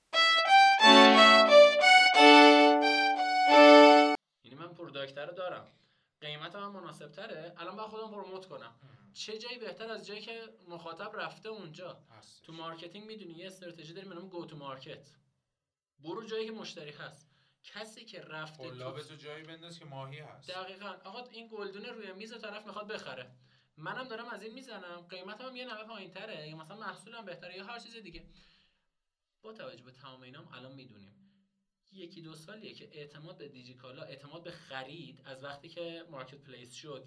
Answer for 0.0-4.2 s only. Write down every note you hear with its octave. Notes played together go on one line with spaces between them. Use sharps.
E5
G5
A3 C#4 F#4 A5
E5
D5
F#5
D4 A4 F#5
G5
F#5
D4 A4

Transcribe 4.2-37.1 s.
یعنی من product رو دارم. قیمت من مناسب تره الان باید خودم promote کنم. چه جایی بهتر از جایی که مخاطب رفته اونجا؟ هستش. تو marketing می‌دونی یه استراتژی داریم به نام go to market برو جایی که مشتری هست. کسی که رفته قلاب تو تو جایی بنداز که ماهی هست. دقیقا. آقا این گلدونه روی میز طرف می‌خواد بخره. منم دارم از این می‌زنم. قیمتم هم یه نمه پایین تره یا مثلا محصولم بهتره یا هر چیز دیگه. با توجه به تمام اینام الان می‌دونیم. یکی دو سالیه که اعتماد به دیجیکالا اعتماد به خرید از وقتی که marketplace شد